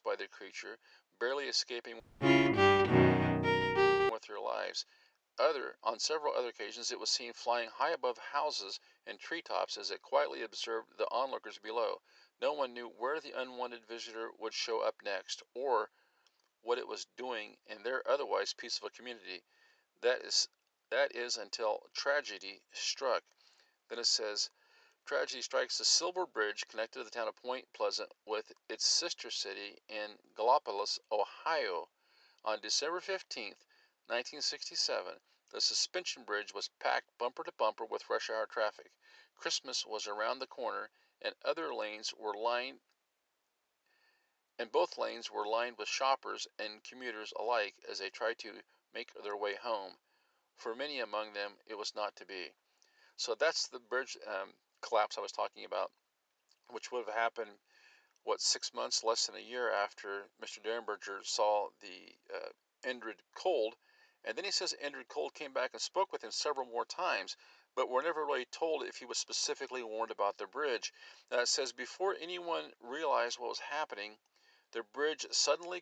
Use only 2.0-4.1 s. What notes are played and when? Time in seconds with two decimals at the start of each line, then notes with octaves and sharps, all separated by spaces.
2.22 C#3 E4 F4
2.55 G2 G3 G4
2.88 F#2 B2 D#3
3.44 A#4
3.76 G4